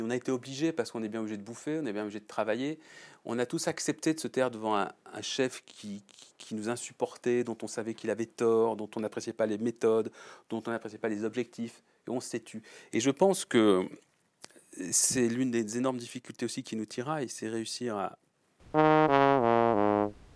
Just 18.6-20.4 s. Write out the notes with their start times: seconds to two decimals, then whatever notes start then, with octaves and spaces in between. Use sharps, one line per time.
18.75 D#3
19.08 C#3
19.41 A#2
19.74 G#2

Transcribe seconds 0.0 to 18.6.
On a été obligés parce qu'on est bien obligé de bouffer, on est bien obligé de travailler. On a tous accepté de se taire devant un, chef qui, qui, nous insupportait, dont on savait qu'il avait tort, dont on n'appréciait pas les méthodes, dont on n'appréciait pas les objectifs. Et on s'est tu. Et je pense que c'est l'une des énormes difficultés aussi qui nous tiraille, c'est réussir à,